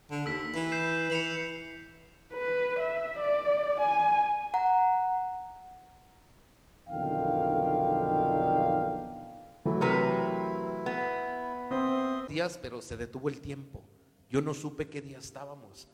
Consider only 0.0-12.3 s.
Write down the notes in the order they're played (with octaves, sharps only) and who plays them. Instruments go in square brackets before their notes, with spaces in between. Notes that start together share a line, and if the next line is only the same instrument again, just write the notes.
[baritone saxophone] D3
[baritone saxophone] D#2 [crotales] E6 B6
[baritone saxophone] E3
[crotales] G6 C7 E7
[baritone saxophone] E3 [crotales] C#7 F7 F#7
[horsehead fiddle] B4
E5
D5
G#5
[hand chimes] F#5 A#5
[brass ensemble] B1 F2 D3 D#3 F5 G5
[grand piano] E3 F#3 A3 [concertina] E4
[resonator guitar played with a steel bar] C3 A#4 B4
B3
[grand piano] C4 C5 [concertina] E5 C6 D#6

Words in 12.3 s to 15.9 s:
días, pero se detuvo el tiempo. Yo no supe qué día estábamos,